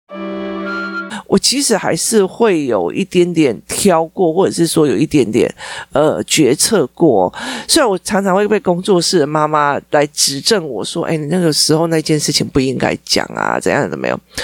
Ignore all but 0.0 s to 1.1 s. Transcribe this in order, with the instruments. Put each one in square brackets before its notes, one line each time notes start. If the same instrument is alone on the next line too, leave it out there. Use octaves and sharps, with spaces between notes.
[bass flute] G3 [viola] E4 F#4 [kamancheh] D5
[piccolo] F6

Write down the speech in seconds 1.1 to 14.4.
我其实还是会有一点点挑过，或者是说有一点点呃决策过。虽然我常常会被工作室的妈妈来指正我说：“哎，你那个时候那件事情不应该讲啊，怎样的没有？”